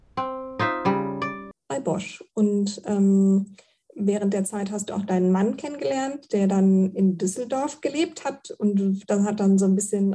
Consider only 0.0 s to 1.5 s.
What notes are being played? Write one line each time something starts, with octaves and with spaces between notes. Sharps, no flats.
C4
D#4 F4 C5 E5
C#3 G3
D5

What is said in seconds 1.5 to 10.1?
bei Bosch. Und ähm, während der Zeit hast du auch deinen Mann kennengelernt, der dann in Düsseldorf gelebt hat. Und das hat dann so ein bisschen